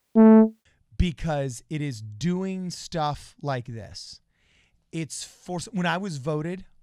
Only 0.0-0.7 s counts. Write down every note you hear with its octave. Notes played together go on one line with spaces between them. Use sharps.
A3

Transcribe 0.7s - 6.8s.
because it is doing stuff like this. It's for when I was voted